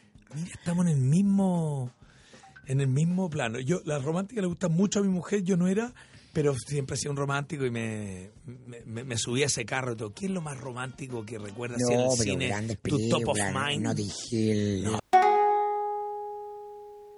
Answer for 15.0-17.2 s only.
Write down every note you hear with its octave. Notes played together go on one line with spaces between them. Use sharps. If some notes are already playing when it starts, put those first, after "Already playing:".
F#4
G#4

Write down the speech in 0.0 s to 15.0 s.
Mira, estamos en el mismo en el mismo plano. Yo las románticas le gustan mucho a mi mujer, yo no era, pero siempre he sido un romántico y me, me, me- subí a ese carro y todo. ¿Qué es lo más romántico que recuerdas en No, el cine? tu top of mind. Notting Hill,